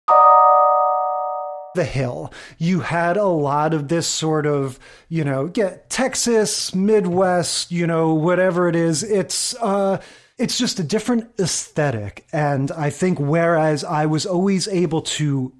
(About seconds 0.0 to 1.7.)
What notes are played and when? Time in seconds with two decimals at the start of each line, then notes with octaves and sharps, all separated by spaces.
0.08 D5 D#5 F#5 A#5 D6 D#6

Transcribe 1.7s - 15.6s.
the Hill. You had a lot of this sort of, you know, get Texas, Midwest, you know, whatever it is. It's, uh, it's just a different aesthetic. And I think whereas I was always able to